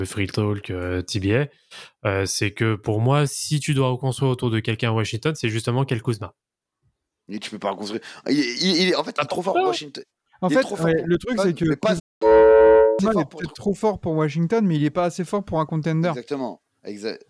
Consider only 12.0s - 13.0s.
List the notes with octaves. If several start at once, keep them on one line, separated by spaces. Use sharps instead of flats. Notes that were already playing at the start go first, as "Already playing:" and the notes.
E4 A4 C#5 A#5